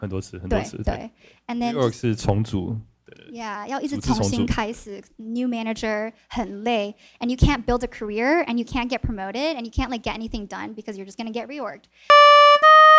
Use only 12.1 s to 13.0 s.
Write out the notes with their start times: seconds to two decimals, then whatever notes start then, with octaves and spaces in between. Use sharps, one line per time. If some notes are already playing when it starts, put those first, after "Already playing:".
Already playing: D5
12.63 D#5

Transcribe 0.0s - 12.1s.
很多次很多对次。对，and then New York 是重组，yeah，要一直组织重重新组开始，new manager 很累，and you can't build a career, and you can't get promoted, and you can't like get anything done because you're just gonna get reorged.